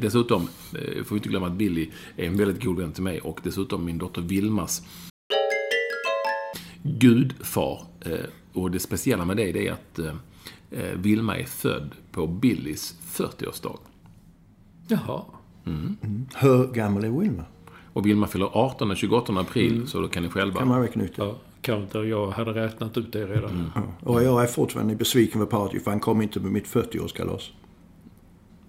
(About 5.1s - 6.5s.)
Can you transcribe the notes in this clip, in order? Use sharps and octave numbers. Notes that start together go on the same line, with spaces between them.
G#4 A4 C#5 D#5 G5
G#6 C7
A#4 A6 B6 F7
F6 G#6
C#5 E5 C6 E7
A5 G#6 A6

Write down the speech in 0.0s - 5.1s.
Dessutom eh, får vi inte glömma att Billy är en väldigt god vän till mig och dessutom min dotter Vilmas